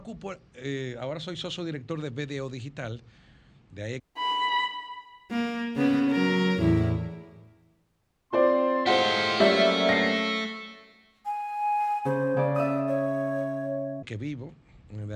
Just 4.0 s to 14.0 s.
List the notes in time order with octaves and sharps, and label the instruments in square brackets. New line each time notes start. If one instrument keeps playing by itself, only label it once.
[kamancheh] B5
[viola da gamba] A#3
C#3 B3 C#4
F#3 A#4
E2 A2 E4
[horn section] C4 C6 [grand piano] F4 C5 D5
[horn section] A2 G#3 F4 [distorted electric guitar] G4 A4 [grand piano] C5 F#5
[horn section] F#3 A#3 C#4 [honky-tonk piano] G3 E5 [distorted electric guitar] A3
[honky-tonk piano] A#6 C7
[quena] G#5
[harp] C#3 [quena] C5
[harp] C#3 D5
[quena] D5 [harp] E5 D#6
[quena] C#5